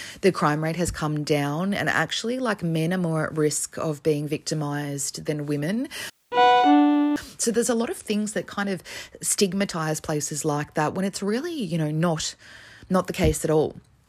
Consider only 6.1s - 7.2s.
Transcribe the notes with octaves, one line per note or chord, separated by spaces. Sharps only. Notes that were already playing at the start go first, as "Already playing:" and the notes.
B4 F#5
D4